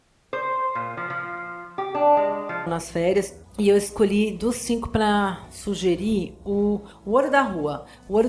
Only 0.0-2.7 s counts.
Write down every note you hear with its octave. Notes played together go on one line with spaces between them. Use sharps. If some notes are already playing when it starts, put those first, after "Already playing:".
C5
A#2
F3
F3
G4
D4
G#3
F3